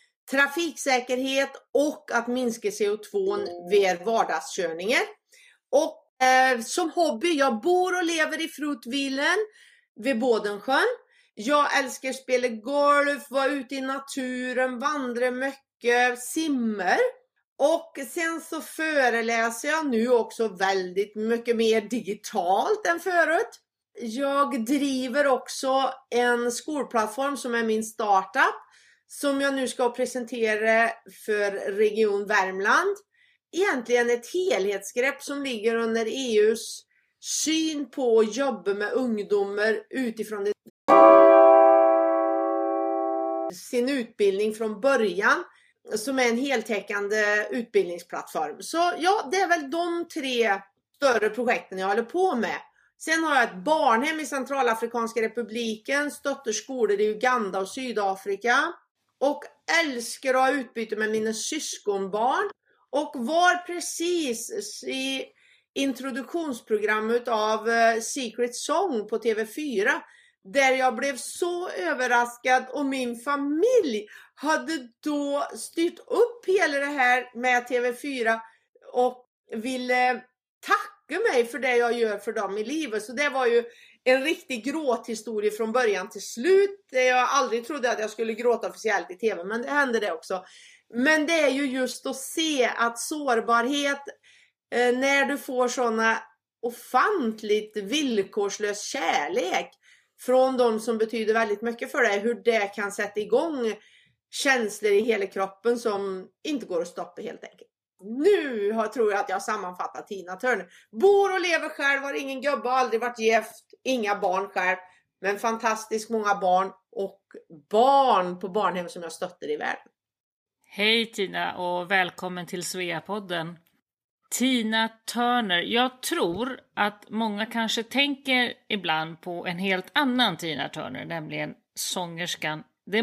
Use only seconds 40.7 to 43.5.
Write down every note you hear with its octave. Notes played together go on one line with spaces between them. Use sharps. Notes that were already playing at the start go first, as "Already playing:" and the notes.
E4 G4 C#5